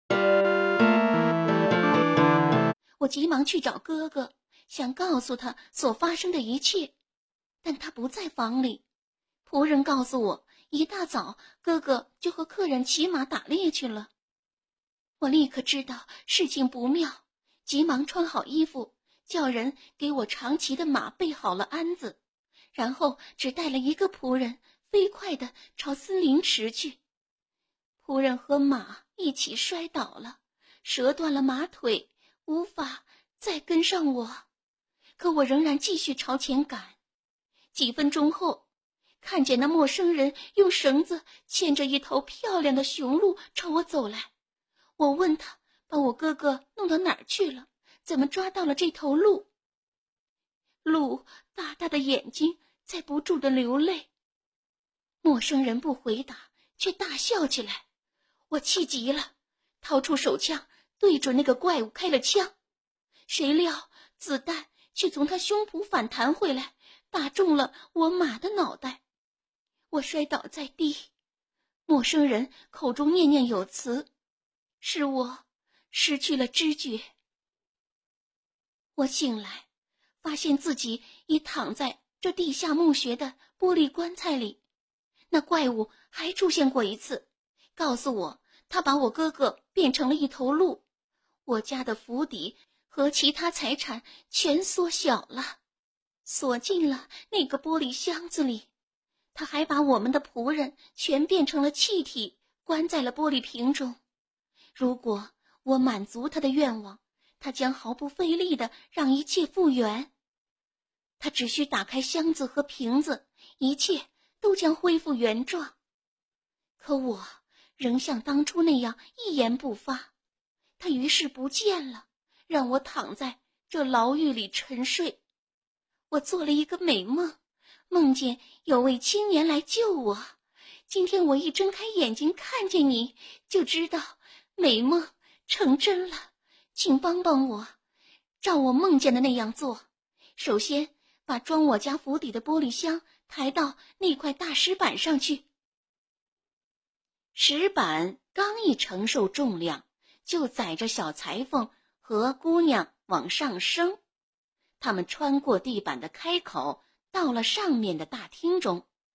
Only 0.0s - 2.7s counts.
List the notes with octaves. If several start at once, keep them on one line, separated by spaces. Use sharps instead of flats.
G3 F4
F4
A3 A#3
E3
G3 A3
F3
D4
E3
D3 E3
C3 A3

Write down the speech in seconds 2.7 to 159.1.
我急忙去找哥哥，想告诉他所发生的一切，但他不在房里。仆人告诉我，一大早哥哥就和客人骑马打猎去了。我立刻知道事情不妙，急忙穿好衣服。叫人给我长骑的马备好了鞍子，然后只带了一个仆人，飞快地朝森林驰去。仆人和马一起摔倒了，折断了马腿，无法再跟上我。可我仍然继续朝前赶。几分钟后，看见那陌生人用绳子牵着一头漂亮的雄鹿朝我走来。我问他：“把我哥哥弄到哪儿去了？”怎么抓到了这头鹿？鹿大大的眼睛在不住的流泪。陌生人不回答，却大笑起来。我气急了，掏出手枪对准那个怪物开了枪，谁料子弹却从他胸脯反弹回来，打中了我马的脑袋。我摔倒在地，陌生人口中念念有词，使我失去了知觉。我醒来，发现自己已躺在这地下墓穴的玻璃棺材里。那怪物还出现过一次，告诉我他把我哥哥变成了一头鹿，我家的府邸和其他财产全缩小了，锁进了那个玻璃箱子里。他还把我们的仆人全变成了气体，关在了玻璃瓶中。如果我满足他的愿望。他将毫不费力的让一切复原，他只需打开箱子和瓶子，一切都将恢复原状。可我仍像当初那样一言不发，他于是不见了，让我躺在这牢狱里沉睡。我做了一个美梦，梦见有位青年来救我。今天我一睁开眼睛看见你，就知道美梦成真了，请帮帮我，照我梦见的那样做。首先，把装我家府邸的玻璃箱抬到那块大石板上去。石板刚一承受重量，就载着小裁缝和姑娘往上升。他们穿过地板的开口，到了上面的大厅中，